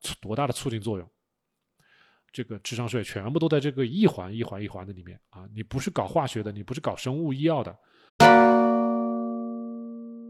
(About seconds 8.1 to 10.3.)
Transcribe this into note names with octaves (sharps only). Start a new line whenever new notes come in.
A#3 F#4 D5 B5